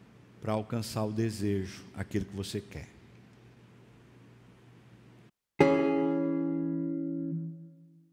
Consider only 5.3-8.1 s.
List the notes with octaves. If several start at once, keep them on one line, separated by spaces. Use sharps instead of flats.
E3 C#4 G#4